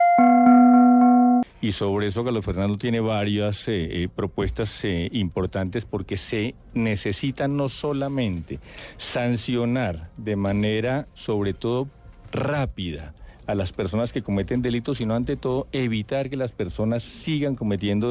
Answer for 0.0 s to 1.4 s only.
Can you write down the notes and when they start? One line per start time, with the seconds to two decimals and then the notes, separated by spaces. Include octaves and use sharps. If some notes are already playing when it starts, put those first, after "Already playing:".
Already playing: F5
0.18 B3
0.46 B3
0.73 B3
1.01 B3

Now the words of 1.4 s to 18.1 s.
y sobre eso Carlos Fernando tiene varias eh, eh, propuestas eh, importantes porque se necesita no solamente sancionar de manera, sobre todo, rápida a las personas que cometen delitos, sino ante todo evitar que las personas sigan cometiendo